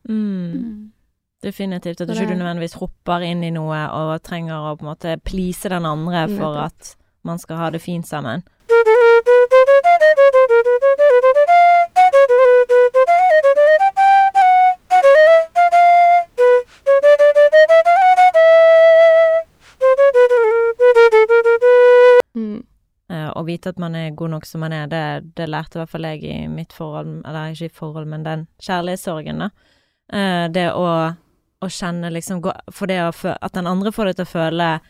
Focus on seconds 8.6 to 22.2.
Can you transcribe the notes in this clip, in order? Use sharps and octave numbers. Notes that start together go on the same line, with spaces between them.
A#4
A4
B4
A#4
B4
C5
C#5
F5
D#5
C#5
C5
A#4
B4
C#5
D5
B4
C5
D5
F5
F#5
C#5
B4
C5
B4
B4
C5
F5
F#5
D#5
C#5
D5
D#5
G5
G5
G5
F#5
F#5
C#5
D#5
E5
F5
F5
B4
C#5
D5
D5
D5
D#5
E5
F5
G5
F#5
F#5
E5
C5
C#5
B4
B4
A#4
A4
A#4
B4
A#4
A4
A#4
A#4
B4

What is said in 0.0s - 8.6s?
Mm. Definitivt. At du ikke nødvendigvis hopper inn i noe og trenger å på en måte please den andre for at man skal ha det fint sammen.